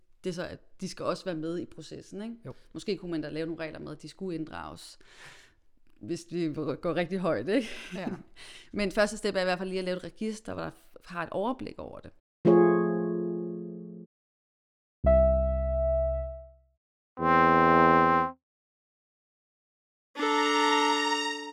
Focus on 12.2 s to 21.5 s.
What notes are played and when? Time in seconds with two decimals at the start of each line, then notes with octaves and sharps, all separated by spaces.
12.45 F3 A3 F4 G#4 C#5
15.04 C2 E5
17.20 E2 C4
20.16 D4 A4 A#5